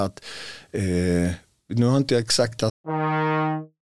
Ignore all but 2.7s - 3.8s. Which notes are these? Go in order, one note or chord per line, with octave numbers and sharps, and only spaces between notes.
D#3